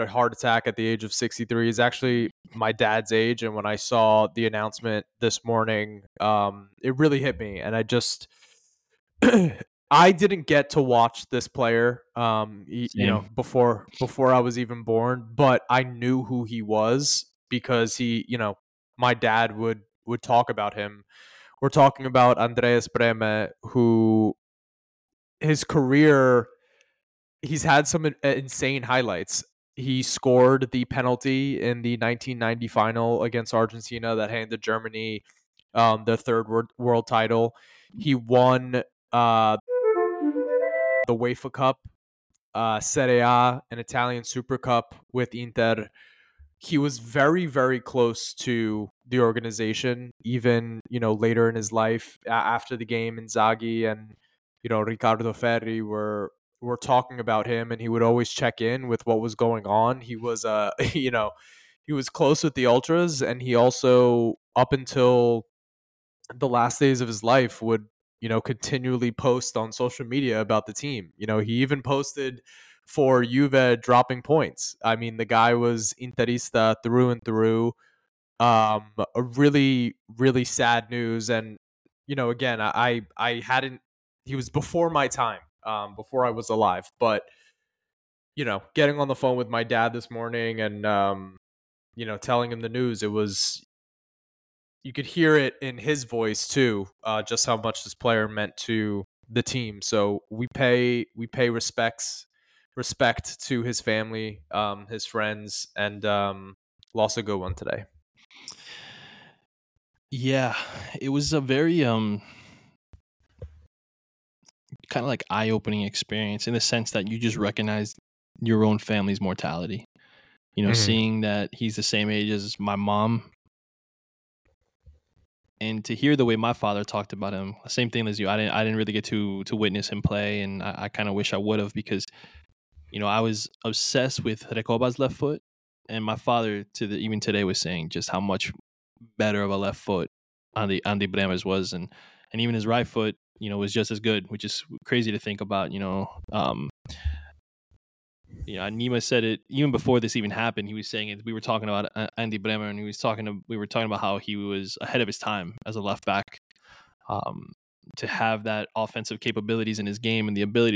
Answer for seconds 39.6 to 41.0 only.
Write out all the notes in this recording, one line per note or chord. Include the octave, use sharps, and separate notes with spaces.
B4
A4
F4
D4
B4
B4 D5
C5 E5
C5 E5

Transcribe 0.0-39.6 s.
a heart attack at the age of 63 is actually my dad's age and when i saw the announcement this morning um, it really hit me and i just I didn't get to watch this player, um, you know, before before I was even born, but I knew who he was because he, you know, my dad would would talk about him. We're talking about Andreas Brehme, who his career, he's had some insane highlights. He scored the penalty in the 1990 final against Argentina that handed Germany um, the third world, world title. He won uh,